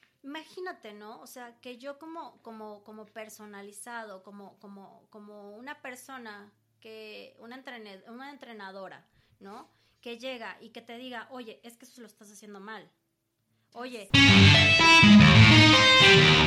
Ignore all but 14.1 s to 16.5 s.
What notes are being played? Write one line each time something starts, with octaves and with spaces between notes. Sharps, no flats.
C#4
G2
D3
E5
E4
G#3
D#2
A2
D#4
C5
G3
D#2